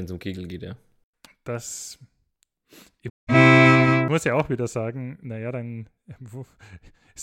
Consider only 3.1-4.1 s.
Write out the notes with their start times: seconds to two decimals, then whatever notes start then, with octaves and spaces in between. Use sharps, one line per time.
3.31 C3 E4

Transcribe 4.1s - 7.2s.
muss ja auch wieder sagen, naja, dann, ich